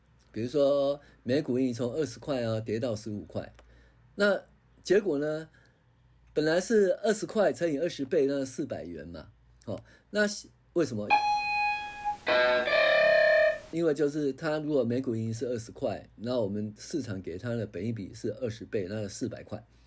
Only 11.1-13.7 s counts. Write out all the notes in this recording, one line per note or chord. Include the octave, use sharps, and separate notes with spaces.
G#5
B4 D#5
D5 D#5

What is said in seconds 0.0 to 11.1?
比如说，每股盈余从二十块啊跌到十五块，那结果呢？本来是二十块乘以二十倍，那四百元嘛。哦，那为什么？